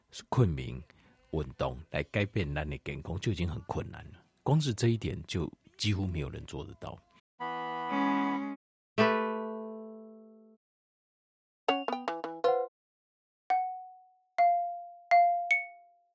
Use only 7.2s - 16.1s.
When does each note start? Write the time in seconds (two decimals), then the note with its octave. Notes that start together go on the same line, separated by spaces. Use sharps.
7.40 E3 B3 B5
7.89 G#3 C#4
8.98 A3 G4 A4 B4
11.68 C#4 C#5 F#5 F7
11.88 B3 G5
12.08 E3
12.24 E3
12.44 F4 B4 C5 F#5
13.50 F#5
14.38 F5
15.11 F5
15.51 C#7